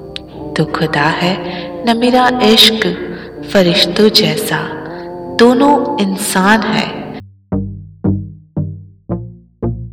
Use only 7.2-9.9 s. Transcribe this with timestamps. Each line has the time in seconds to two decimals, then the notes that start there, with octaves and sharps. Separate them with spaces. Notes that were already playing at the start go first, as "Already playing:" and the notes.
Already playing: G2
7.52 G1 G2 D#3 G3
8.04 G1 G2 D#3 G3
8.57 G1 G2 D#3 G3
9.09 B1 A#2 F3
9.63 B1 A#2 F3